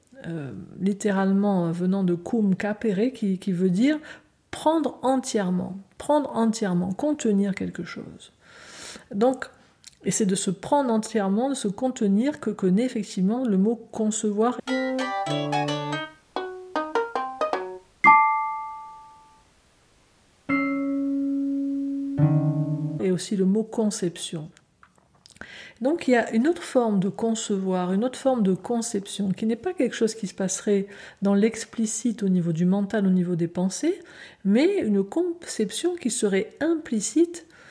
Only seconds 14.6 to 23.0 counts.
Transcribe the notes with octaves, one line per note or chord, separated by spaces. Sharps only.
C4 A#4 B5
G4 D5 B5
D3 E4 C#5
F#4 G#5
D4 C#5 F#6
D#4
F#4
D#4
A#4
C4
D#5
F#3
A5 D6 C7
C#4 E6 C7
D3 D#3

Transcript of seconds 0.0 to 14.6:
euh, littéralement venant de cum capere, qui, qui veut dire prendre entièrement, prendre entièrement, contenir quelque chose. Donc, et c'est de se prendre entièrement, de se contenir que connaît effectivement le mot concevoir